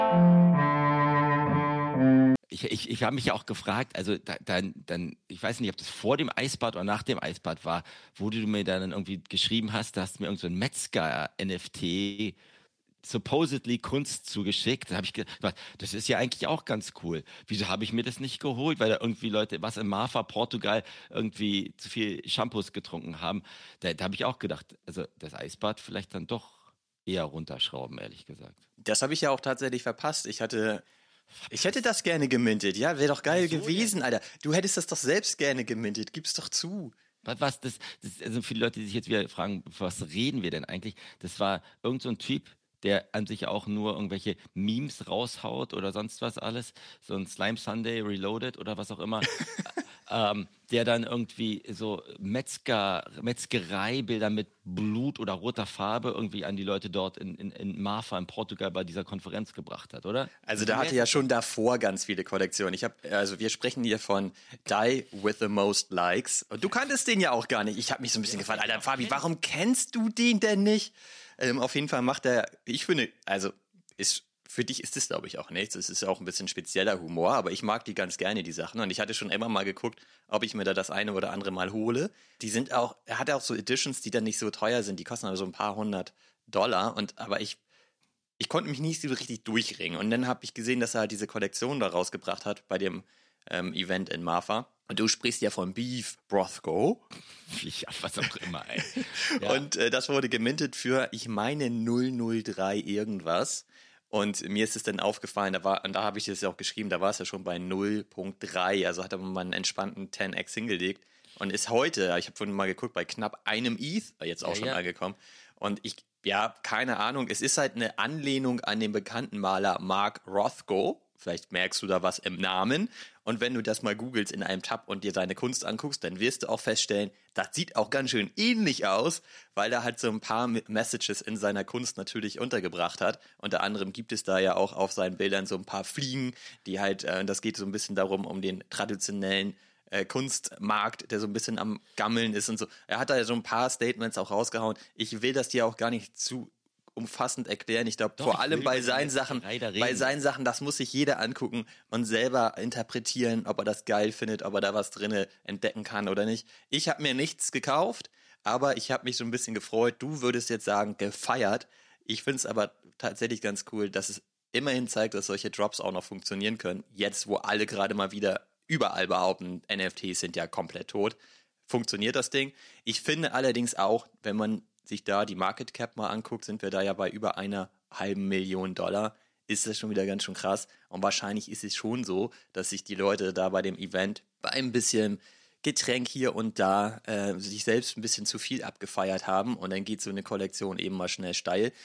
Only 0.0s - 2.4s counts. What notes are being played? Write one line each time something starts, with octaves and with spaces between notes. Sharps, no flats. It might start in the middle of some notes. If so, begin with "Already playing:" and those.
Already playing: A3 C4
F3
D3
D3
C3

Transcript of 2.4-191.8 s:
ich, ich, ich habe mich ja auch gefragt, also da, dann, dann, ich weiß nicht, ob das vor dem Eisbad oder nach dem Eisbad war, wo du mir dann irgendwie geschrieben hast, da hast du mir irgend so ein Metzger-NFT supposedly Kunst zugeschickt. Da habe ich gedacht, das ist ja eigentlich auch ganz cool. Wieso habe ich mir das nicht geholt? Weil da irgendwie Leute, was in Marfa, Portugal, irgendwie zu viel Shampoos getrunken haben. Da, da habe ich auch gedacht, also das Eisbad vielleicht dann doch eher runterschrauben, ehrlich gesagt. Das habe ich ja auch tatsächlich verpasst. Ich hatte, ich hätte das gerne gemintet. Ja, wäre doch geil Wieso gewesen, Alter. Du hättest das doch selbst gerne gemintet. Gib's doch zu. Was, was das, das, also viele Leute, die sich jetzt wieder fragen, was reden wir denn eigentlich? Das war irgend so ein Typ, der an sich auch nur irgendwelche Memes raushaut oder sonst was alles, so ein Slime Sunday Reloaded oder was auch immer, ähm, der dann irgendwie so Metzger, Metzgereibilder mit Blut oder roter Farbe irgendwie an die Leute dort in, in, in Marfa in Portugal bei dieser Konferenz gebracht hat, oder? Also da hatte ja schon davor ganz viele Kollektionen. Ich habe, also wir sprechen hier von Die with the most likes. Und du kanntest den ja auch gar nicht. Ich habe mich so ein bisschen gefragt, Alter Fabi, warum kennst du den denn nicht? Ähm, auf jeden Fall macht er, ich finde, also ist für dich ist es, glaube ich, auch nichts. Es ist ja auch ein bisschen spezieller Humor, aber ich mag die ganz gerne, die Sachen. Und ich hatte schon immer mal geguckt, ob ich mir da das eine oder andere mal hole. Die sind auch, er hat auch so Editions, die dann nicht so teuer sind. Die kosten aber so ein paar hundert Dollar. Und aber ich ich konnte mich nicht so richtig durchringen. Und dann habe ich gesehen, dass er halt diese Kollektion da rausgebracht hat bei dem ähm, Event in Marfa. Und du sprichst ja von Beef Brothgo. Ja, was auch immer, ey. Ja. Und äh, das wurde gemintet für, ich meine, 003 irgendwas. Und mir ist es dann aufgefallen, da war, und da habe ich das ja auch geschrieben, da war es ja schon bei 0.3, also hat er mal einen entspannten 10x hingelegt und ist heute, ich habe vorhin mal geguckt, bei knapp einem ETH, jetzt auch Ja, schon ja. angekommen. Und ich, ja, keine Ahnung, es ist halt eine Anlehnung an den bekannten Maler Mark Rothko. Vielleicht merkst du da was im Namen. Und wenn du das mal googelst in einem Tab und dir seine Kunst anguckst, dann wirst du auch feststellen, das sieht auch ganz schön ähnlich aus, weil er halt so ein paar Messages in seiner Kunst natürlich untergebracht hat. Unter anderem gibt es da ja auch auf seinen Bildern so ein paar Fliegen, die halt, äh, das geht so ein bisschen darum, um den traditionellen äh, Kunstmarkt, der so ein bisschen am Gammeln ist und so. Er hat da ja so ein paar Statements auch rausgehauen. Ich will das dir auch gar nicht zu umfassend erklären. Ich glaube, vor ich allem bei seinen Sachen, bei seinen Sachen, das muss sich jeder angucken und selber interpretieren, ob er das geil findet, ob er da was drinne entdecken kann oder nicht. Ich habe mir nichts gekauft, aber ich habe mich so ein bisschen gefreut. Du würdest jetzt sagen, gefeiert. Ich finde es aber tatsächlich ganz cool, dass es immerhin zeigt, dass solche Drops auch noch funktionieren können. Jetzt, wo alle gerade mal wieder überall behaupten, NFTs sind ja komplett tot, funktioniert das Ding. Ich finde allerdings auch, wenn man sich da die Market Cap mal anguckt, sind wir da ja bei über einer halben Million Dollar. Ist das schon wieder ganz schön krass. Und wahrscheinlich ist es schon so, dass sich die Leute da bei dem Event bei ein bisschen Getränk hier und da äh, sich selbst ein bisschen zu viel abgefeiert haben und dann geht so eine Kollektion eben mal schnell steil.